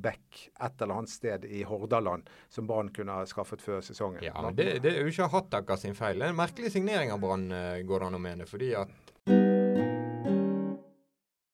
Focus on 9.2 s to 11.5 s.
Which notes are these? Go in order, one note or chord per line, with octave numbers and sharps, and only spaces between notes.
G3 B3 D#4
A#2 A#3 D#4
D#3 G3 C#4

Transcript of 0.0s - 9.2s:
back et eller annet sted i Hordaland som Brann kunne ha skaffet før sesongen. Ja, men det, det er jo ikke Hatteka sin feil. Det er en merkelig signering av Brann, eh, går det an å mene. fordi at